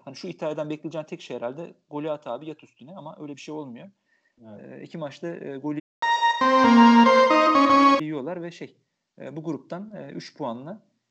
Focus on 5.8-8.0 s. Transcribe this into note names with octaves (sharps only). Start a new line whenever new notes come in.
A#5
C4
A#3
C5
D#4
C#4
C#4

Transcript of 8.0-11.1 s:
yiyorlar ve şey e, bu gruptan 3 e, puanla